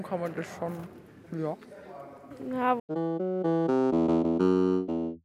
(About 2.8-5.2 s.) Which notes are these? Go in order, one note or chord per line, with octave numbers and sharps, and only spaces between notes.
D#3
E3
F#3
E3
C3
E2
E2
E2
F#2
E2